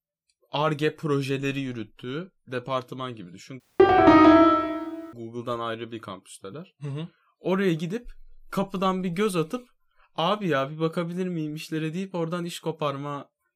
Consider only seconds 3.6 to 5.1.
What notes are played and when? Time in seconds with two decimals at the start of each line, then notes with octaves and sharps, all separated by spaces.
3.80 G4
3.89 F#4
3.98 E4
4.07 D#4
4.24 E4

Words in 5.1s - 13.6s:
Google'dan ayrı bir kampüsteler. Hı hı. Oraya gidip kapıdan bir göz atıp abi ya bir bakabilir miyim işlere deyip oradan iş koparma